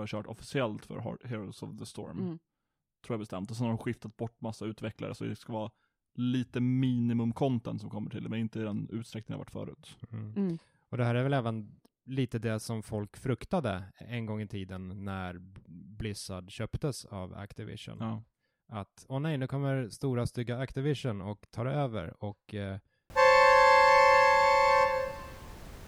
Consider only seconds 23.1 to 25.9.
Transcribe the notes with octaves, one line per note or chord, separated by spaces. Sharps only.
C5 C#5 A5